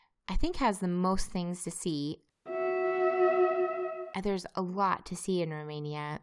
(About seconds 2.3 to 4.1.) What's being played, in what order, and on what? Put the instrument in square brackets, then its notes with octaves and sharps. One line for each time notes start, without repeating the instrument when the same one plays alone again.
[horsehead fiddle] F#4 E5